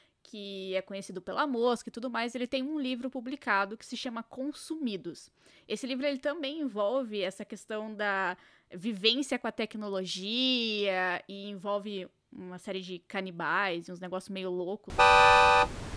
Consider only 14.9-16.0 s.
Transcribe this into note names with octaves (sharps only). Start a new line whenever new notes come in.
B4 D5 G5 A5 D#6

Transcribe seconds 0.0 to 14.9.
que é conhecido pela mosca e tudo mais, ele tem um livro publicado que se chama Consumidos. Esse livro ele também envolve essa questão da vivência com a tecnologia e envolve uma série de canibais e uns negócios meio louco